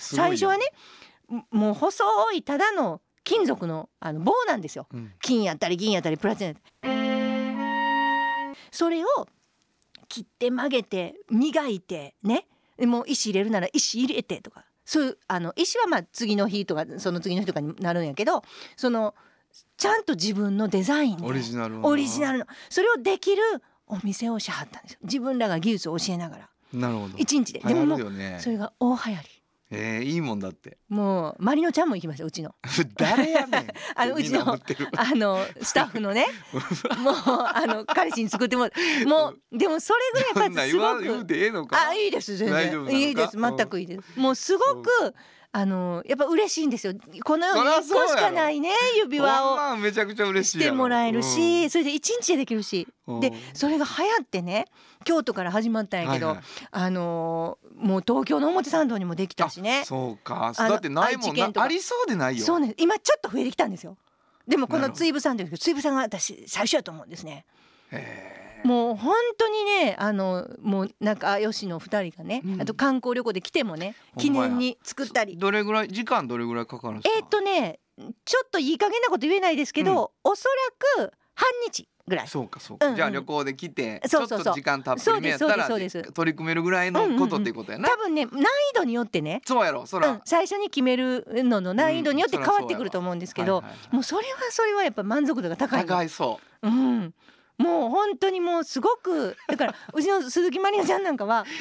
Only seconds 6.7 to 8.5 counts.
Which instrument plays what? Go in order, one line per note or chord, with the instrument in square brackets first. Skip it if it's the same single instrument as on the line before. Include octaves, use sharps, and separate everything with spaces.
[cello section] A3 C4
[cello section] C#4 [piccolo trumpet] A#5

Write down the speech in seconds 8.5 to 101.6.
それを切って曲げて磨いてね。でもう石入れるなら石入れてとか。そういうあの石はまあ次の日とかその次の日とかになるんやけどそのちゃんと自分のデザインでオリジナルをなオリジナルの。それをできるお店をしはったんですよ。自分らが技術を教えながらなるほど。一日で。でももうねそれが大流行り。えー、いいもんだって。もうマリノちゃんも行きましたうちの。誰やねん。あのうちの あのスタッフのね。もうあの彼氏に作ってももうでもそれぐらいやっぱすごくあいいです全然。いいです全くいいです。もうすごくあのやっぱ嬉しいんですよ。この世に1そりゃそうやろ。個しかないね指輪をめちゃくちゃ嬉しいしてもらえるし、それで一日でできるし、うん。でそれが流行ってね京都から始まったんやけど、はいはい。あのーもう東京の表参道にもできたしね。あそうか。だってないもんな。ありそうでないよ。そうね今ちょっと増えてきたんですよ。でもこのついぶさんというけどついぶさんが私最初やと思うんですね。へもう本当にねあのもう仲良しの二人がね、うん。あと観光旅行で来てもね記念に作ったり。ーどれぐらい時間どれぐらいかかるんですか？えーっとねちょっといい加減なこと言えないですけど、おそらく半日ぐらい。そうかそうか、うんうん。じゃあ旅行で来てちょっと時間たっぷりめやったら取り組めるぐらいのことっていうことやな、多分ね難易度によってね、そうやろそら、うん、最初に決めるのの難易度によってうん変わってくると思うんですけど、うやわはいはいはい。もうそれはそれはやっぱ満足度が高い。の高いそうん、もう本当にもうすごくだから うちの鈴木まりなちゃんなんかは